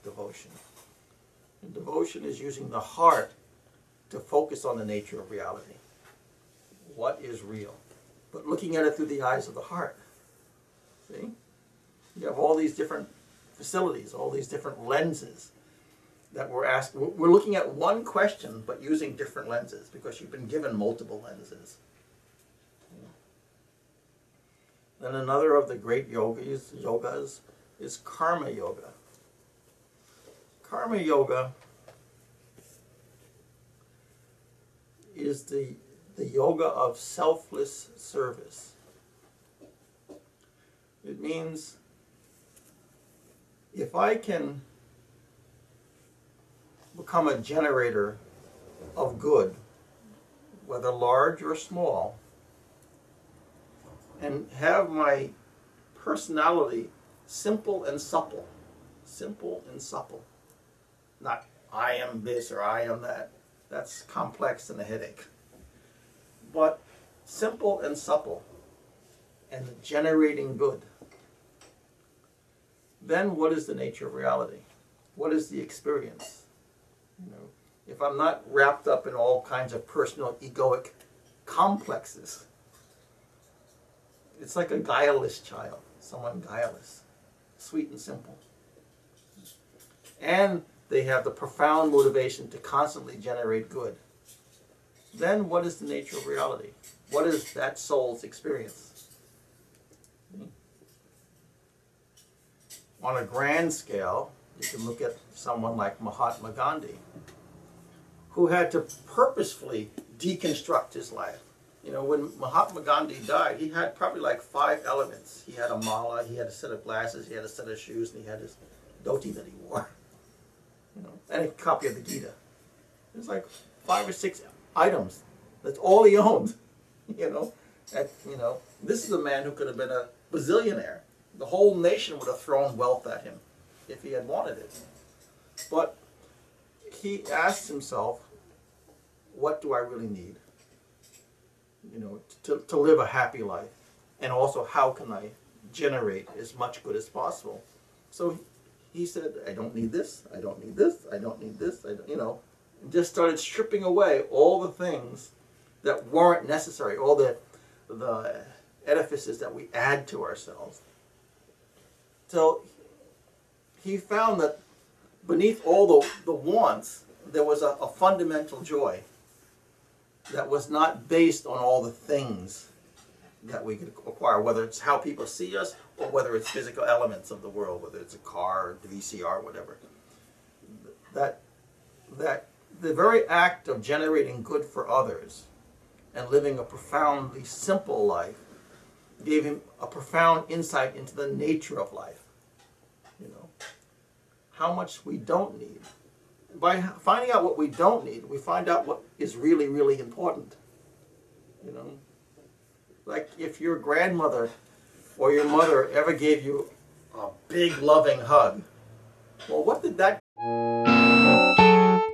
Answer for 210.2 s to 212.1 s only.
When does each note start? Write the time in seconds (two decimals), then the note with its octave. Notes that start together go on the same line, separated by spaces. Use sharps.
210.39 A#2 G#5
210.87 C3 A#3 E6
211.22 F#3 C4 D4
211.58 F#3 G#4 A4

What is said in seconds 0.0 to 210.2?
devotion. And devotion is using the heart to focus on the nature of reality. What is real? But looking at it through the eyes of the heart. See? You have all these different facilities, all these different lenses that we're asking. We're looking at one question, but using different lenses because you've been given multiple lenses. Then another of the great yogis, yogas is karma yoga. Karma yoga is the, the yoga of selfless service. It means if I can become a generator of good, whether large or small, and have my personality simple and supple. Simple and supple. Not I am this or I am that. That's complex and a headache. But simple and supple and generating good. Then what is the nature of reality? What is the experience? You know, if I'm not wrapped up in all kinds of personal egoic complexes, it's like a guileless child, someone guileless, sweet and simple. And they have the profound motivation to constantly generate good. Then what is the nature of reality? What is that soul's experience? Hmm? On a grand scale, you can look at someone like Mahatma Gandhi, who had to purposefully deconstruct his life. You know, when Mahatma Gandhi died, he had probably like five elements. He had a mala, he had a set of glasses, he had a set of shoes, and he had his dhoti that he wore. You know, and a copy of the Gita. There's like five or six items. That's all he owned. You know, and, you know, this is a man who could have been a bazillionaire. The whole nation would have thrown wealth at him if he had wanted it. But he asked himself, what do I really need? You know, to, to live a happy life. And also, how can I generate as much good as possible? So he said, I don't need this, I don't need this, I don't need this, I don't, you know, just started stripping away all the things that weren't necessary, all the, the edifices that we add to ourselves. So he found that beneath all the, the wants, there was a, a fundamental joy that was not based on all the things that we could acquire, whether it's how people see us or whether it's physical elements of the world, whether it's a car or VCR, whatever. That, that the very act of generating good for others and living a profoundly simple life gave him a profound insight into the nature of life. You know, how much we don't need. By finding out what we don't need, we find out what is really, really important. You know, like if your grandmother or your mother ever gave you a big loving hug, well, what did that